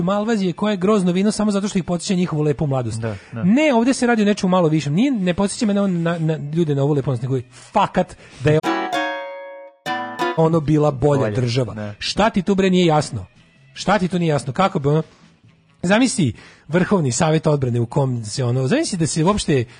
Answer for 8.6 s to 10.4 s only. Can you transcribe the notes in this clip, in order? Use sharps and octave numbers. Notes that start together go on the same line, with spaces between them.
G3 A#3 C#4 E4 F#4
D#4 C#5 F5
A2 B3 D5
B3 C#4 F4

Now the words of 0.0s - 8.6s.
Malvazije koje je grozno vino samo zato što ih podsjeća njihovu lepu mladost. Da, da. Ne, ovdje se radi o nečemu malo višem. Nije, ne podsjeća me na, na, na ljude na ovu leponost, nego fakat da je